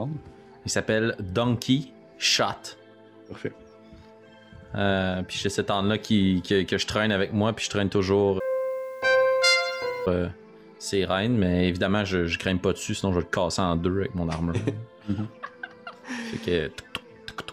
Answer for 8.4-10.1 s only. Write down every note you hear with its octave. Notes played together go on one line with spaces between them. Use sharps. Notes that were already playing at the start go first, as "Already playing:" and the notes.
Already playing: C5
C5 G5
F5
B4